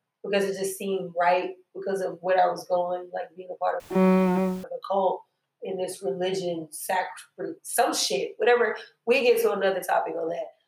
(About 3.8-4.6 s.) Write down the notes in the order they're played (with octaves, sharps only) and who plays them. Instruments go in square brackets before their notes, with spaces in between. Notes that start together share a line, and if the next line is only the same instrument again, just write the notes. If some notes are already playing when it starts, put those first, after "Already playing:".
[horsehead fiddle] F#3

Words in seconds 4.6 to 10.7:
of the cult. in this religion, sac some shit, whatever. We get to another topic on that,